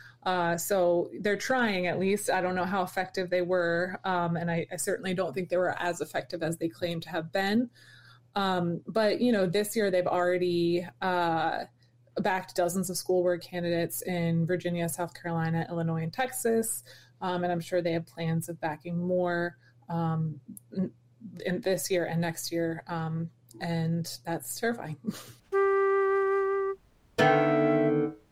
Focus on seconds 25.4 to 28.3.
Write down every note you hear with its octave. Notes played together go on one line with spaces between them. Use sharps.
G4
D3 D#3 B3 E5